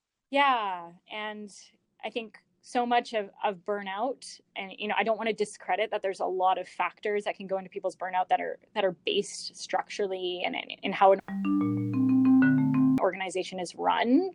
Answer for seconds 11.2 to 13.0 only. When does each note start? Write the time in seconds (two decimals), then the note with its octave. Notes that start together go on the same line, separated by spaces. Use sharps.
11.28 G3
11.45 D4
11.61 A#2
11.77 A#2
11.94 C4
12.09 C4
12.25 C4
12.42 D3
12.58 A3
12.74 C4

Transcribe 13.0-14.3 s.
organization is run.